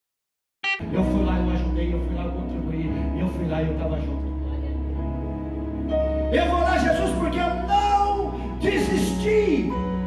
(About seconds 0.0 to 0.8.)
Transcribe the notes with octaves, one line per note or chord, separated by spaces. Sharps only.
G4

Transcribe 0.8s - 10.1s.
Eu fui lá, eu ajudei, eu fui lá, eu contribuí. Eu fui lá e eu estava junto. Eu vou lá, Jesus, porque eu não desisti.